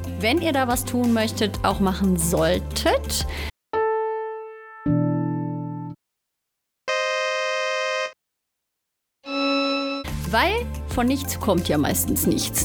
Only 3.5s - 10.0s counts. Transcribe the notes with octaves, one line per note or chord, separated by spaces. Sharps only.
A4
B2 E3 D4
C5 D#5
C#4 E6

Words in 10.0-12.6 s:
weil von nichts kommt ja meistens nichts.